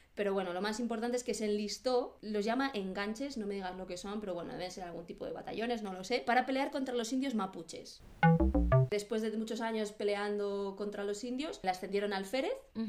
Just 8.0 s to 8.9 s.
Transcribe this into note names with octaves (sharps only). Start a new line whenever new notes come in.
E3
C2
A#1
C3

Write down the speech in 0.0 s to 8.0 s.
pero bueno, lo más importante es que se enlistó, los llama enganches, no me digas lo que son, pero bueno, deben ser algún tipo de batallones, no lo sé, para pelear contra los indios mapuches.